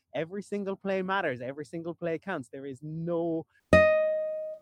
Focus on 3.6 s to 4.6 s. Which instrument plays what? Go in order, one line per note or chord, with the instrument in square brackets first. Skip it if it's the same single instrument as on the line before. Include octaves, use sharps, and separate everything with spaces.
[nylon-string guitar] D#5